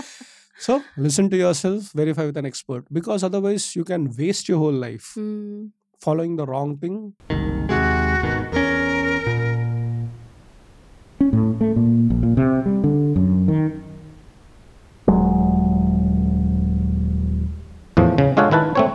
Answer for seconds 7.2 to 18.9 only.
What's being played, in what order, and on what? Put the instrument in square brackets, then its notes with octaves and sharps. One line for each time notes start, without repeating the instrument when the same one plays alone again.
[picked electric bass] F#1 C2 D#3
[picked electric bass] D#2 C3 G#3 [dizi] F#4
[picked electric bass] G#1 B2 D#3
[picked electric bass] E2 C#4 [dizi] A#4
[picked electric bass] A#2
[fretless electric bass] C#4
A2
A3
A#2
A#1
A#2
C3
G3
D3
F#2
D#3
[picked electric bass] D#1 F#3 G#3
[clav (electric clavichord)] E2 A2 F3
C#3
G#3 D4 F4 A4 C#5 F#5
D#3 E4 B4 A5
A3 C4 C#5